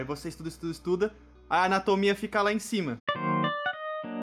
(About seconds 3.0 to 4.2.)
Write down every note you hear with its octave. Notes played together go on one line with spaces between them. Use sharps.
D5
D#3 F#3 A#3 C5
D5
F#5
D#5
F#3 A#3 D4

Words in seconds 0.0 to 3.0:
Aí você estuda, estuda, estuda. A anatomia fica lá em cima.